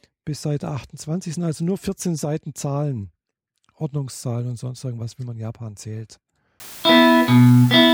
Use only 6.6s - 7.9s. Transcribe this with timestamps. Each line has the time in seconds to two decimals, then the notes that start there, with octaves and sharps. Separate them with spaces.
6.85 B3 E4
7.28 B2
7.71 B3 E4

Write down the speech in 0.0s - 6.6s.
bis Seite 28 sind also nur 14 Seiten Zahlen Ordnungszahlen und sonst irgendwas, wie man Japan zählt.